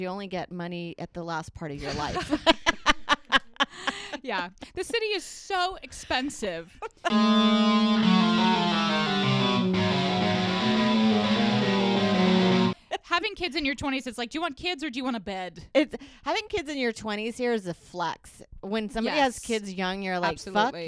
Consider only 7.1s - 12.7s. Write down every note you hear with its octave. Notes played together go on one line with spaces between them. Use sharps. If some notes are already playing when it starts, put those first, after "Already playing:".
Already playing: G#3 A3
F#3
F3
F#3
F3 G#3
E3
D#3
D3 G3
C3
B2
F#3
G#2
C#3
G#2
G#2
G#2
A2
B2 A3
B2
A2
G#2 G#3
A2
A#2
B2
B2 G3
A#2
G#2
G#2 F#3
A2
A#2
A#2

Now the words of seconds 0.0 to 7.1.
you only get money at the last part of your life. yeah, the city is so expensive.